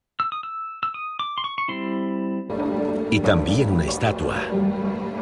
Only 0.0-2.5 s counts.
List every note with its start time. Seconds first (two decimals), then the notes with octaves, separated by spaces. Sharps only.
0.20 E6
0.32 D#6
0.43 E6
0.83 E6
0.94 D#6
1.19 D6
1.38 C6
1.44 C#6
1.58 C#6
1.68 G3 C4 E4 C6